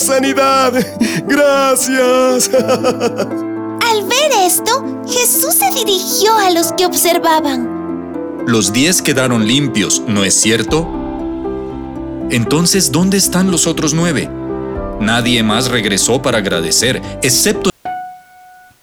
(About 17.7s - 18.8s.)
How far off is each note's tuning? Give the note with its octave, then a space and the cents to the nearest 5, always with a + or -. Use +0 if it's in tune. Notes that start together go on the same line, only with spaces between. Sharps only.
F#5 -15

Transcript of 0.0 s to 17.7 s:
sanidad. Gracias. Al ver esto, Jesús se dirigió a los que observaban. Los diez quedaron limpios, ¿no es cierto? Entonces, ¿dónde están los otros nueve? Nadie más regresó para agradecer, excepto